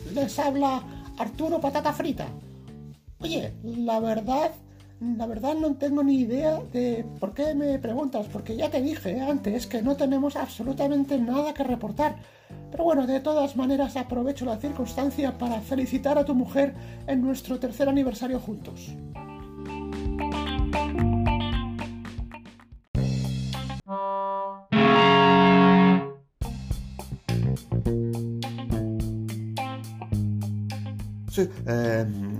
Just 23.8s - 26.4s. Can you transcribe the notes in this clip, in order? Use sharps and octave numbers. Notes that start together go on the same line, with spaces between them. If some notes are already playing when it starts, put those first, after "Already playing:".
G3
C#3 A3 C4
F#2 A#5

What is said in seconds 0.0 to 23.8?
Les habla Arturo Patata Frita. Oye, la verdad, la verdad no tengo ni idea de por qué me preguntas, porque ya te dije antes que no tenemos absolutamente nada que reportar. Pero bueno, de todas maneras aprovecho la circunstancia para felicitar a tu mujer en nuestro tercer aniversario juntos.